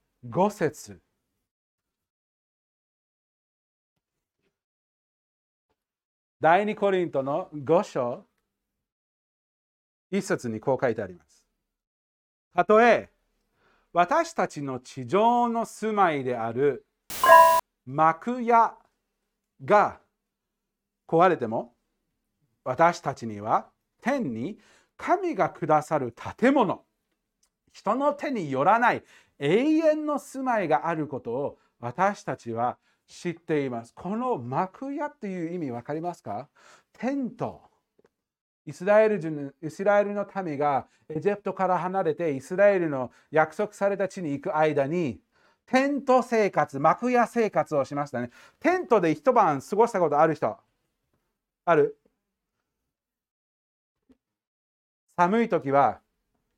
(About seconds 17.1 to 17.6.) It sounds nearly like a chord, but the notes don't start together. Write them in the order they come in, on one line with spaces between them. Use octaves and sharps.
C6 D5 E5 B5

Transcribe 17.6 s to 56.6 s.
幕屋が壊れても私たちには天に神がくださる建物人の手によらない永遠の住まいがあることを私たちは知っています。この幕屋っていう意味分かりますか？テント。イスラエル人イスラエルの民がエジプトから離れてイスラエルの約束された地に行く間にテント生活、幕屋生活をしましたね。テントで一晩過ごしたことある人ある寒い時は